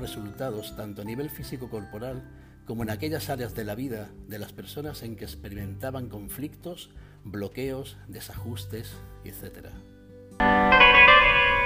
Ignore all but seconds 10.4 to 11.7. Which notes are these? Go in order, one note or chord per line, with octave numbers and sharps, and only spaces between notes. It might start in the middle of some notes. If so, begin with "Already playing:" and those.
Already playing: G3 B3 D4
C5
B4 C#5
B4 C#5
C5 D5
B4 C#5